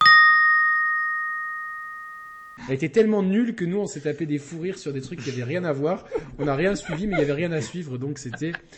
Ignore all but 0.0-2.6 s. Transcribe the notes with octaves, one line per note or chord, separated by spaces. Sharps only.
D#6 A#6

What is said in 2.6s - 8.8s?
Elle était tellement nulle que nous on s'est tapé des fous rires sur des trucs qui avaient rien à voir. On n'a rien suivi, mais il y avait rien à suivre, donc c'était